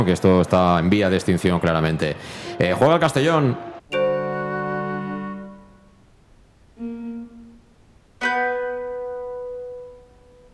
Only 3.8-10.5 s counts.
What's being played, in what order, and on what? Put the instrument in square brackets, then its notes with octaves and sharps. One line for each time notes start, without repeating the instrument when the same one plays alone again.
[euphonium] D3 [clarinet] G3 [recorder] F#4 [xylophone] C5 D7 F7
[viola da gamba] A#3
[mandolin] B3 B4 G6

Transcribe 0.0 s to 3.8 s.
Que esto está en vía de extinción claramente. Eh, juega el Castellón,